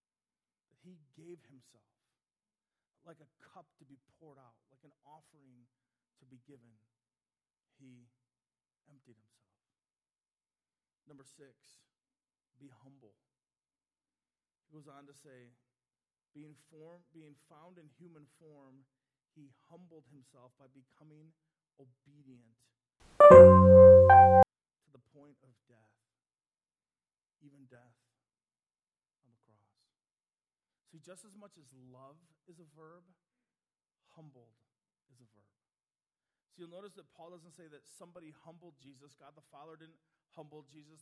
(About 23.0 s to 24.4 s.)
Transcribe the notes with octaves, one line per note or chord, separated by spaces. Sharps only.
D5
F#2 F#3 C5
G5